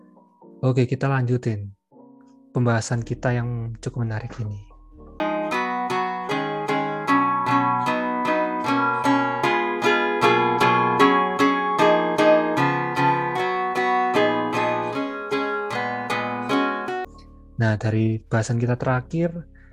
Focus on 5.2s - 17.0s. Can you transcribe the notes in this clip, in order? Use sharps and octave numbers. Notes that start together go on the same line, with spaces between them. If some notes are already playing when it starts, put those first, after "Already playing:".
Already playing: F3 G#3 D#4
F#3 B3 F#4
F#3 B3 F#4
D#3 G#3 C#4 G#4
D#3 G#3 C#4 G#4
B2 F#3 C#4
B2 F#3 C#4
F#3 B3 D#4
F#3 B3 D#4
B2 A#3 C#4
B2 A#3 C#4
G#3 B3 F4 G#4
G#3 B3 F4 G#4
B2 F#3 A#3 F4 G#4
B2 F#3 A#3 F4 G#4
F#3 C#4 G#4
F#3 C#4 G#4
F3 A#3 D#4 G#4
F3 A#3 D#4 G#4
C#3 F3 B3
C#3 F3 B3
F#3 B3 F#4
F#3 B3 F#4
A#2 F3 B3 D#4 G#4
A#2 F3 B3 D#4 G#4
G#3 C#4 G#4
G#3 C#4 G#4
A#2 G#3 B3
A#2 G#3 B3
G#3 C#4 F#4
F#4